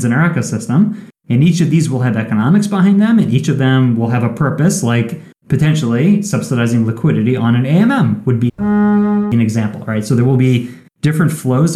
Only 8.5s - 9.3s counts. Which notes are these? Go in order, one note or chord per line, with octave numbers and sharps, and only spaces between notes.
G#3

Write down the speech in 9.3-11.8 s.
an example, right? So there will be different flows